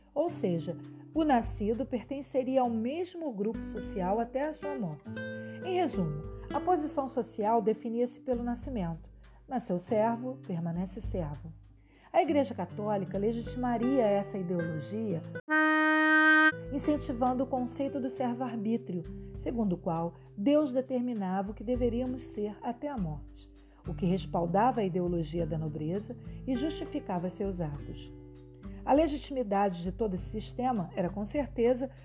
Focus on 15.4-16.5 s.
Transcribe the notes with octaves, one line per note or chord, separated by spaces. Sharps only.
D#4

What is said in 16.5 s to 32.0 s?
incentivando o conceito do servo-arbítrio, segundo o qual Deus determinava o que deveríamos ser até a morte, o que respaldava a ideologia da nobreza e justificava seus atos. A legitimidade de todo esse sistema era com certeza